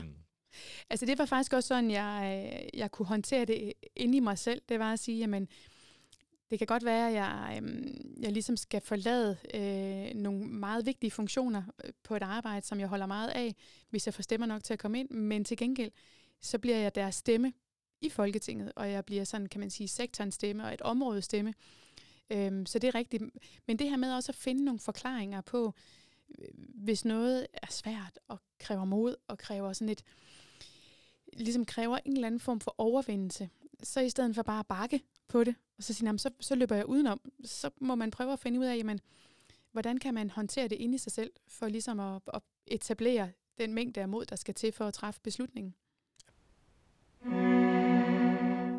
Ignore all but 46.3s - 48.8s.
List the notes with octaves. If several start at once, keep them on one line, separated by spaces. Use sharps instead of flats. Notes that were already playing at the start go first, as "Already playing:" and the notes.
F#3 B3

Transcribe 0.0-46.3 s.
Men, altså det var faktisk også sådan, jeg, jeg kunne håndtere det inde i mig selv. Det var at sige, jamen, det kan godt være, at jeg, øhm, jeg ligesom skal forlade øh, nogle meget vigtige funktioner øh, på et arbejde, som jeg holder meget af, hvis jeg får stemmer nok til at komme ind. Men til gengæld, så bliver jeg deres stemme i Folketinget, og jeg bliver sådan, kan man sige, sektorens stemme og et områdes stemme. Øhm, så det er rigtigt. Men det her med også at finde nogle forklaringer på, øh, hvis noget er svært og kræver mod og kræver sådan et, ligesom kræver en eller anden form for overvindelse, så i stedet for bare at bakke på det, og så sige, så, så løber jeg udenom, så må man prøve at finde ud af, jamen, hvordan kan man håndtere det inde i sig selv, for ligesom at, at etablere den mængde af mod, der skal til for at træffe beslutningen.